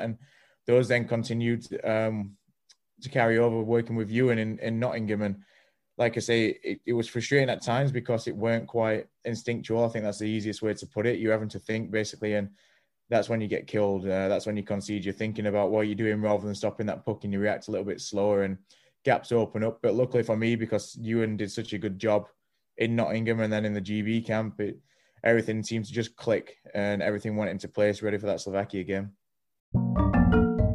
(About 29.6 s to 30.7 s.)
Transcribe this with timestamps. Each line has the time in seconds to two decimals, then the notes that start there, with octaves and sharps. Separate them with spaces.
29.74 B2 F#3 A#3
29.96 C#2 G#2 F#3 G3 D4
30.13 D1 G#1 F#2 F3 A#3 B3
30.32 A#3 D4 A4
30.59 A1 F#2 A2 D#5